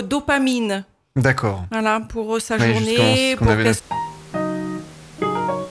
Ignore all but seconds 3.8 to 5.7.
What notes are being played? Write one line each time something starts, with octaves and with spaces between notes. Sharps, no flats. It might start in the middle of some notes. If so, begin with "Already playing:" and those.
D#2 A#5
C#3 F#3 D#4 D#5
D#2
C#3 F#3 D#4 G#4
A#4
C#5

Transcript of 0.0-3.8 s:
dopamine. D'accord. Voilà, pour euh, sa journée, pour qu'elle noté.